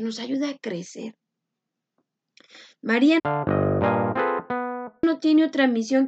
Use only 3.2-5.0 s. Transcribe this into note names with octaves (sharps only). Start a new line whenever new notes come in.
D3 F5
G1 D#5
G2 A#2 D#5 F5 G#5
C4 F4 G#4 A4 B4
B3